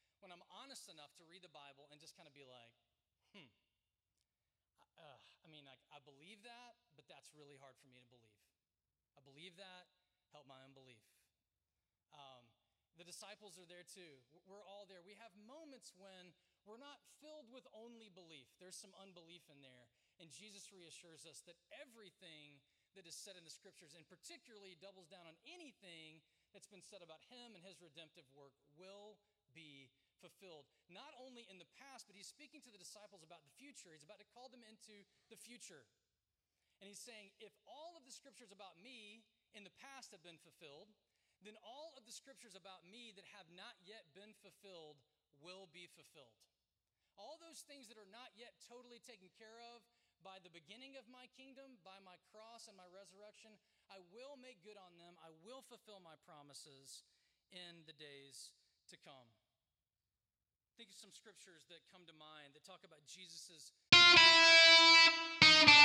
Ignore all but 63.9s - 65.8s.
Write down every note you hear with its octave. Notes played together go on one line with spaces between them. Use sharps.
F4
E4
D#4
D4